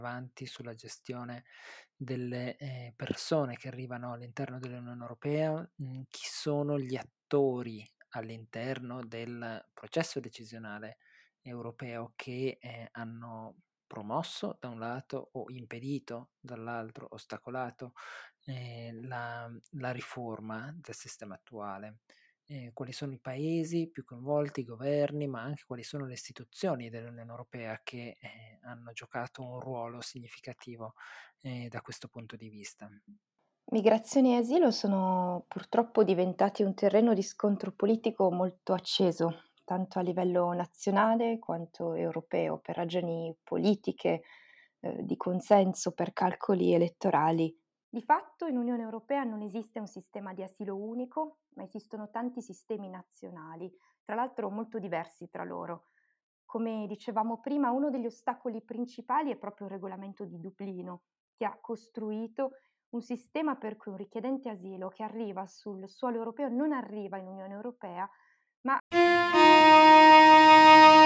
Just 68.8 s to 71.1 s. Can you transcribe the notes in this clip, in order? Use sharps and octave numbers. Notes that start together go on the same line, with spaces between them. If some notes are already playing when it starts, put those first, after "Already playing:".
F4
D#4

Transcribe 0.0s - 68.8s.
avanti sulla gestione delle eh, persone che arrivano all'interno dell'Unione Europea, mh, chi sono gli attori all'interno del processo decisionale europeo che eh, hanno promosso da un lato o impedito dall'altro, ostacolato eh, la, la riforma del sistema attuale eh, quali sono i paesi più coinvolti, i governi, ma anche quali sono le istituzioni dell'Unione Europea che eh, hanno giocato un ruolo significativo eh, da questo punto di vista. Migrazione e asilo sono purtroppo diventati un terreno di scontro politico molto acceso, tanto a livello nazionale quanto europeo, per ragioni politiche, eh, di consenso, per calcoli elettorali. Di fatto in Unione Europea non esiste un sistema di asilo unico, ma esistono tanti sistemi nazionali, tra l'altro molto diversi tra loro. Come dicevamo prima, uno degli ostacoli principali è proprio il regolamento di Dublino, che ha costruito un sistema per cui un richiedente asilo che arriva sul suolo europeo non arriva in Unione Europea, ma